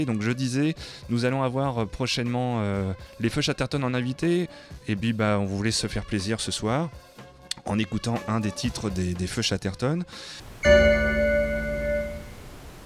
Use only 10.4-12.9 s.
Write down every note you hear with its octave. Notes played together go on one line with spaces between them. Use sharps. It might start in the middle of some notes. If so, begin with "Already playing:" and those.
A1 D2 D5 F#6 C7 C#7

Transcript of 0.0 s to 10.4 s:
Donc je disais, nous allons avoir prochainement euh, les Feux Chatterton en invité, et puis bah, on voulait se faire plaisir ce soir en écoutant un des titres des, Feux Chatterton.